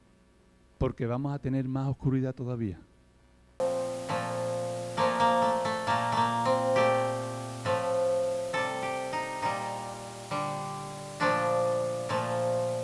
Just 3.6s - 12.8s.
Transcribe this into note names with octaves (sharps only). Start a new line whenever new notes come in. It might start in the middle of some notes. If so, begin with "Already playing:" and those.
Already playing: A#2 F3 A3 C4
A#2 F3 A3
A#2 F3 A3 A#3
A#3
A3
A3
A#2 A3 A#3
A3 A#3
C4
A#2 A3 G4
A2 F3 A3
C3 G3 A4
G4
D#4
A#2 G3 D#4
D3 G3
A#2 F3 A3 D4
A#2 F3 A3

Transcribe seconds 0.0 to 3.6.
Porque vamos a tener más oscuridad todavía.